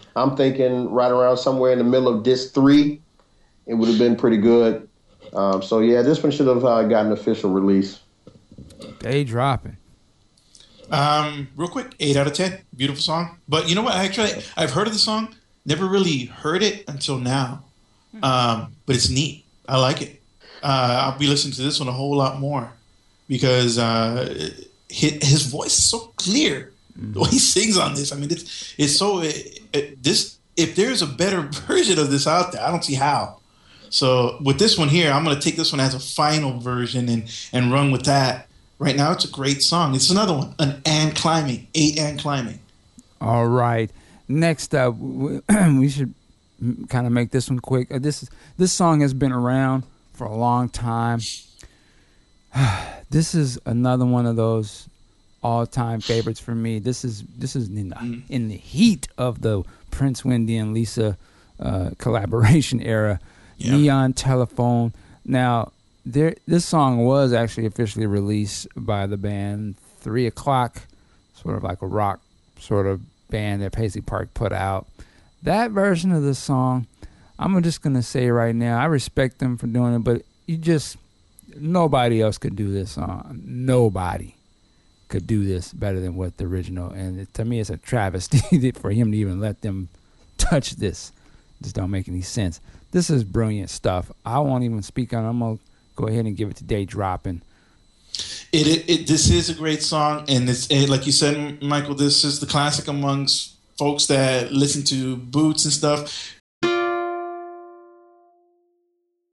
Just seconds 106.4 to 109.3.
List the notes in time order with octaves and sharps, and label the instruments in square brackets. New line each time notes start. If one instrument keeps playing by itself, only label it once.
[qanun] F4 D5